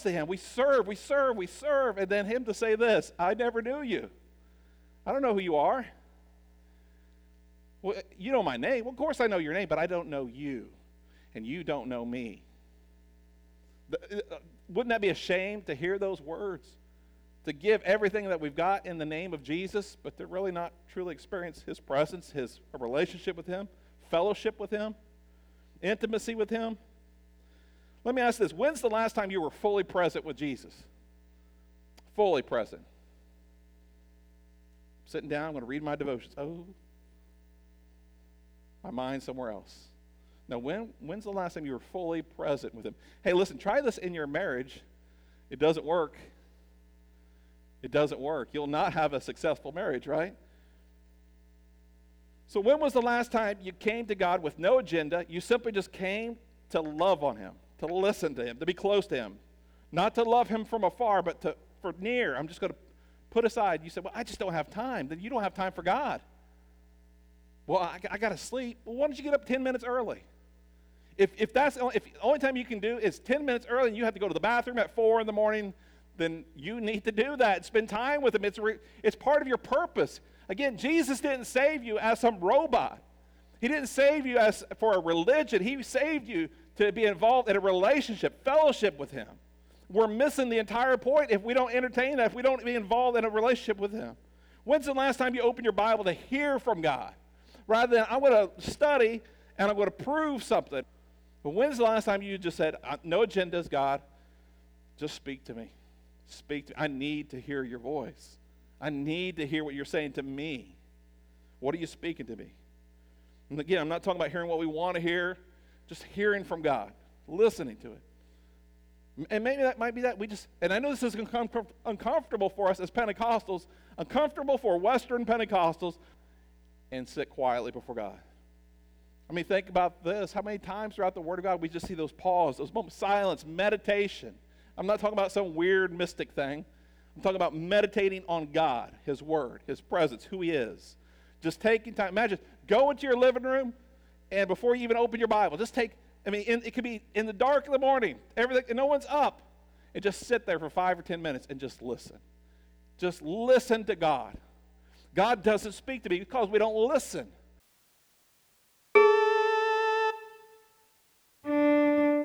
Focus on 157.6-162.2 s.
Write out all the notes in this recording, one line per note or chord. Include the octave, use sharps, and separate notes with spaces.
G#4 A4
D4